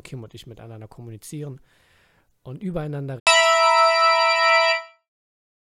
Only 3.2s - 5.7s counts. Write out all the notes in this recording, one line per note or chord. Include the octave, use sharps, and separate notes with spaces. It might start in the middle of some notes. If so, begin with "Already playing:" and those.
E5 A#5 B5 D7